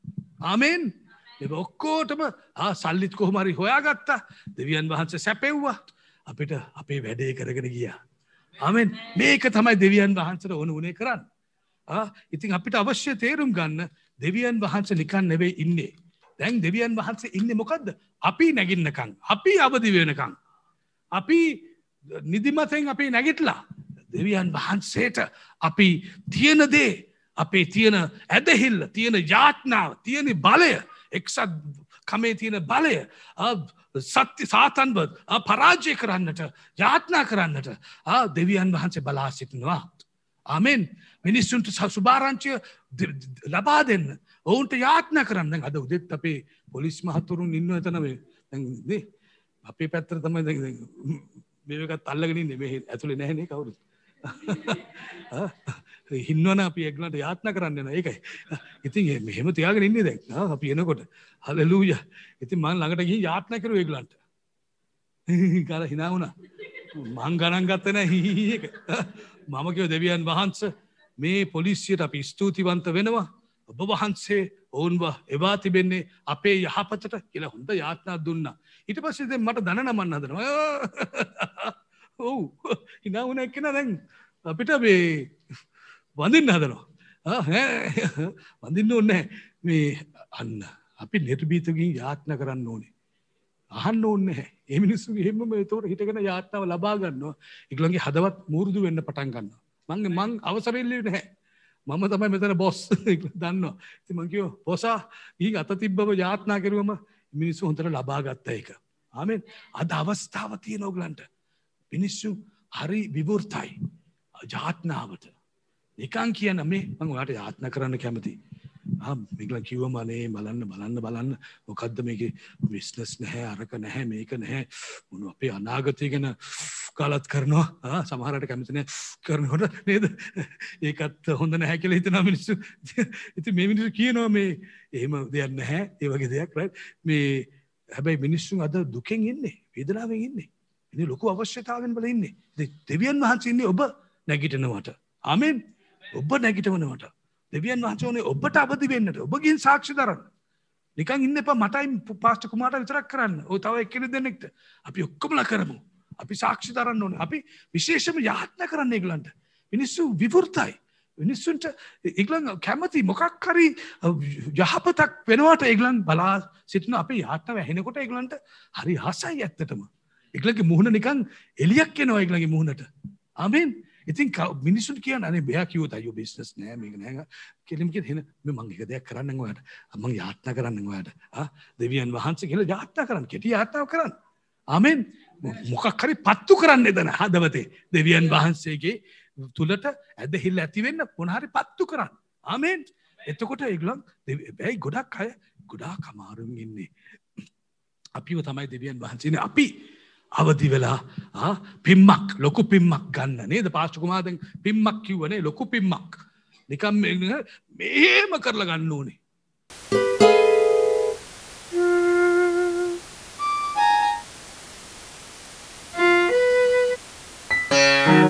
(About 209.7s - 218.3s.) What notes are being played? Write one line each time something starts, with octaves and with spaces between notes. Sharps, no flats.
G4 B4
G#4 A4 B4 D#5 F5 G#5
F4
D6
G#5 A#5
F4
B4
B6
C#3 C#4
D#3 F#3 F#4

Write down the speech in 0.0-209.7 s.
ආමෙන්. මේ ඔක්කොටම ආ සල්ලිත් කොහොම හරි හොයාගත්තා. දෙවියන් වහන්සේ සැපෙව්වා. අපිට අපේ වැඩේ කරගෙන ගියා. ආමෙන්. මේක තමයි දෙවියන් වහන්සට ඕන උනේ කරන්න. ඉතින් අපිට අවශ්‍ය තේරුම් ගන්න දෙවියන් වහන්ස නිකන් නෙවෙයි ඉන්නේ. දැන් දෙවියන් වහන්සේ ඉන්න මොකක්ද අපි නැගින්නකං අපි අවදි වෙනකං අපි නිදිමතෙන් අපි නැගිටලා දෙවියන් වහන්සේට අපි තියෙන දේ අපේ තියෙන ඇදහිල්ල තියෙන යාත්නාව තියෙන බලය එක්සත් කමේ තියෙන බලය සත්‍ය සාතන්ව පරාජය කරන්නට යාත්නා කරන්නට දෙවියන් වහන්සේ බලා සිටිනවා. ආමෙන් මිනිස්සුන්ට සුභාරංචය ලබා දෙන්න. ඔවුන්ට යාත්න කරන්න. අද උදෙත් අපේ පොලිස් මහතුරුන් ඉන්න එතනවේ අපේ පැත්තර තමයි මේකත් අල්ලගෙන නෙමේ ඇතුළ නැහනේ කවුරු හින්වන අපි එක්ලට යාත්න කරන්න ඒකයි. ඉතින් මෙහෙම තියාගෙන ඉන්නේ දැක් අපි එනකොට. හලලූය. ඉතින් මං ළඟට ගිහින් යාත්න කරු ඒගලන්ට කල හිනා වුණා. මං ගණන් ගත්තන හික මම කියව දෙවියන් වහන්ස මේ පොලිසියට අපි ස්තුතිවන්ත වෙනවා. ඔබ වහන්සේ ඔවුන්ව එවා තිබෙන්නේ අපේ යහපතට කියලා හොඳ යාත්නා දුන්න. ඉට පස්සේ මට දන නමන්න හදනවා. ඔවු. හිනා වුණ එක්කෙන දැන් අපිට මේ වඳින්න හදනවා. වඳින්න ඕන්නෑ මේ අන්න අපි නිර්බීතකින් යාත්න කරන්න ඕනේ. අහන්න ඕන්න ඒ මිනිස්සු හෙම තෝර හිටගෙන යාත්තාව ලබාගන්නවා එකළගේ හදවත් මුරුදු වෙන්න පටන් ගන්න මංගේ මං අවසරෙල්ලට හැ මම තමයි මෙතන බොස් දන්න තිමංකියෝ පොසා ඊ අත තිබ්බව යාත්නා කරුවම මිනිස්සු හොඳට ලබාගත්ත එක. ආමෙන් අද අවස්ථාව තිය නොගලන්ට මිනිස්සු හරි විවෘතයි. ජාත්නාවට. නිකං කියන මේ මං වාට යාත්න කරන්න කැමති මිගල කිව්වමනේ බලන්න බලන්න බලන්න. මොකක්ද මේක? විස්නස් නැහැ අරක නැහැ මේක නැහැ. මොන අපේ අනාගතය ගැන කාලත් කරනවා. සමහරට කැමතින කරනකොට නේද? ඒකත් හොඳ නැහැ කියල හිතන මිනිස්සු. ඉති මේ මිනිසු කියනවා මේ එහෙම දෙයක් නැහැ ඒවගේ දෙයක් රයි මේ හැබැයි මිනිස්සුන් අද දුකෙන් ඉන්නේ වේදනාවෙන් ඉන්නේ. ඉනි ලොකු අවශ්‍යතාවෙන් බල ඉන්නේ. දෙවියන් වහන්සේ ඉන්නේ ඔබ නැගිටනවට. ආමෙන්. ඔබ නැගිටවනවට. දෙවියන් වහන්සෝනේ ඔබට අවදි වෙන්නට ඔබගින් සාක්ෂි දරන්න. නිකන් ඉන්න එපා මටයි පාස්ට කුමාට විතරක් කරන්න. ඔය තව එක්කෙනෙ දෙනෙක්ට අපි ඔක්කොමලා කරමු. අපි සාක්ෂි දරන්න ඕනේ. අපි විශේෂම යාත්න කරන්න ඒගලන්ට මිනිස්සු විවෘතයි. මිනිස්සුන්ට ඒගලන් කැමති මොකක් හරි යහපතක් වෙනවාට ඒගලන් බලා සිටින අපේ යාත්න වැහෙනකොට ඒගලන්ට හරි ආසයි ඇත්තටම. එකලගේ මුහුණ නිකන් එලියක් එනවා ඒගලගේ මුහුණට. අමෙන් ඉතින් මිනිසුන් කියන අනේ බෑ කිව්වොත් අයියෝ බිස්නස් නෑ මේක නෑ. කෙලිම කිය හෙන මේ මං එක දෙයක් කරන්න ඔයාලට මං යාත්නා කරන්න ඔයාලට ආ දෙවියන් වහන්සේ කියලා යාත්නා කරන්න කෙටි යාත්නාව කරන්න. ආමෙන්. මොකක් හරි පත්තු කරන්න එදන හදවතේ. දෙවියන් වහන්සේගේ තුලට ඇදහිල්ල ඇති වෙන්න මොන හරි පත්තු කරන්න. ආමෙන්. එතකොට ඒගලන් බැයි ගොඩක් අය ගොඩා කමාරුම් ඉන්නේ. අපිව තමයි දෙවියන් වහන්සේන. අපි අවදි වෙලා පිම්මක් ලොකු පිම්මක් ගන්න. නේද පාස්ටකුමාදෙන් පිම්මක් කිව්වනේ ලොකු පිම්මක්. නිකම් මේම කරලා ගන්න ඕනේ.